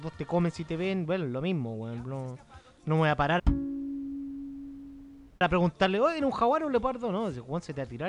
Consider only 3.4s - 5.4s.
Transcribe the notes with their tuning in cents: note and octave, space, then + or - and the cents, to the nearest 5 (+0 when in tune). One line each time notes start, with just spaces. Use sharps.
C#4 +0 E4 +20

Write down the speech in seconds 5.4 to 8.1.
a preguntarle, oye, ¿era un jaguar o un leopardo? No, ese se te va a tirar